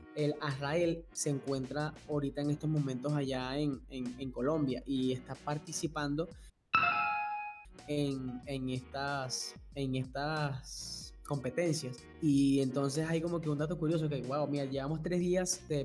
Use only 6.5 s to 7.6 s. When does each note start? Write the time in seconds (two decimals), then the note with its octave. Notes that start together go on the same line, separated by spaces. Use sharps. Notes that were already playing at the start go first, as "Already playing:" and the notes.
6.75 E6
6.83 F5
6.92 G#5